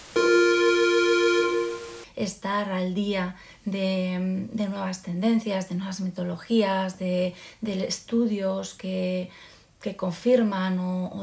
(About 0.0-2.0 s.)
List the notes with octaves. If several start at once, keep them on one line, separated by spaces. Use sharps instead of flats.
F4 A#4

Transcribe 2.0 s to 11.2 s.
estar al día de, nuevas tendencias, de nuevas metodologías, de, estudios que, confirman o,